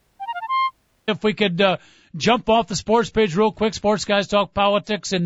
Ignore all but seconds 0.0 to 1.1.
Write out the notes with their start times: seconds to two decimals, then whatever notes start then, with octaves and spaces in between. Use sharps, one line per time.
0.20 G5
0.27 A#5
0.34 F5
0.41 A5
0.48 C6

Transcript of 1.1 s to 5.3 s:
if we could uh, jump off the sports page real quick, Sports Guys Talk Politics and